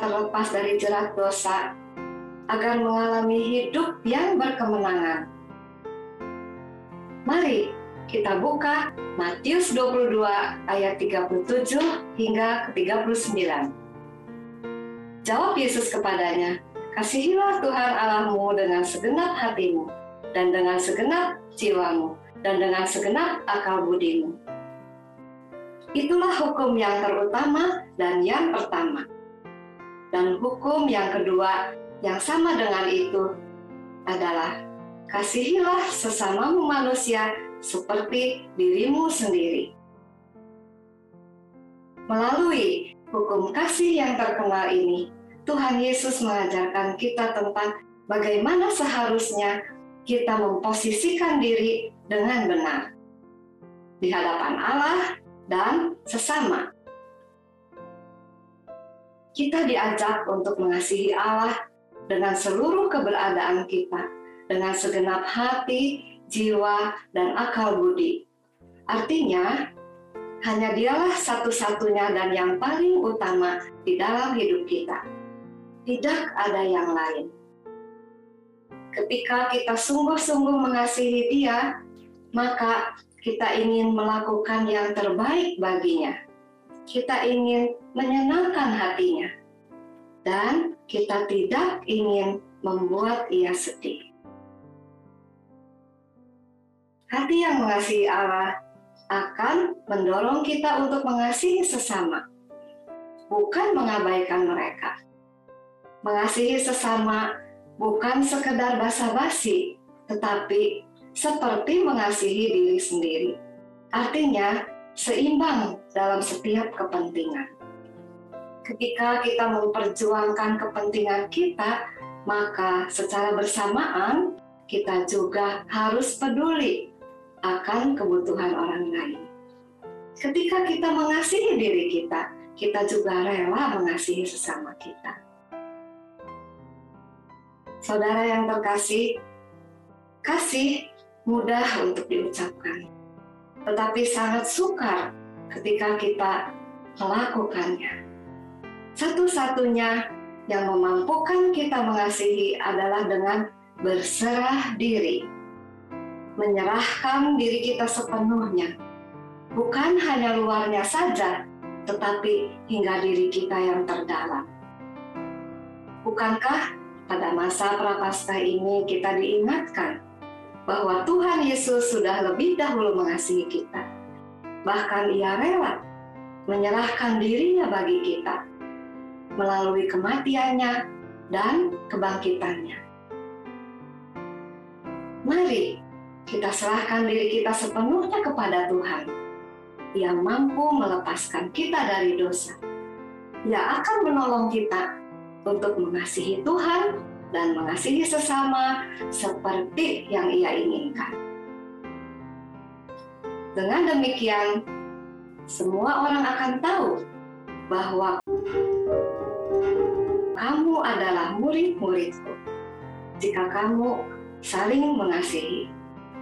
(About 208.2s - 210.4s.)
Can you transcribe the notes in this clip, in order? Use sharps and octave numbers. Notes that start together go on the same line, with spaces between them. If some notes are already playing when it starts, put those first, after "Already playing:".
G4
G#4
G4 A#4
D#5
A#4 C#5
G#4
G4
G#4
A#4
G#4
G4
G#4